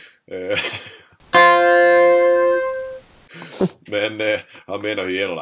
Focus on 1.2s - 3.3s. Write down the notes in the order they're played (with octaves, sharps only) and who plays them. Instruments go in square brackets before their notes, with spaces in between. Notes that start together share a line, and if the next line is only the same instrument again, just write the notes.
[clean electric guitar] F4 [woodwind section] C5